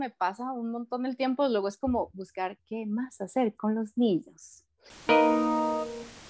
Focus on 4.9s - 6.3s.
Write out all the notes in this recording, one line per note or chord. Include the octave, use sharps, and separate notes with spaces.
A#3 D#4 A#4 B4 D#5